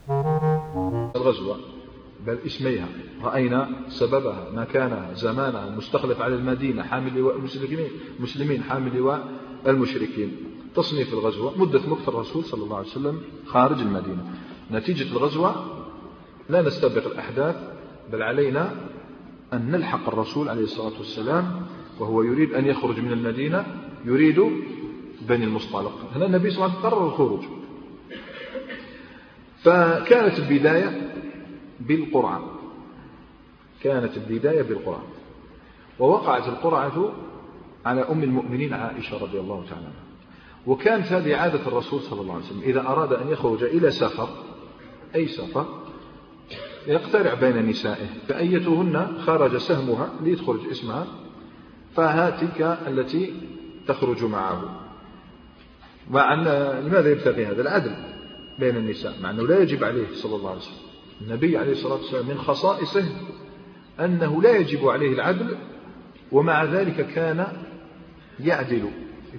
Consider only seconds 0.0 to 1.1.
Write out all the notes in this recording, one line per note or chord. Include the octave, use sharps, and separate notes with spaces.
C#3
D#3
D#3
F#2
A#2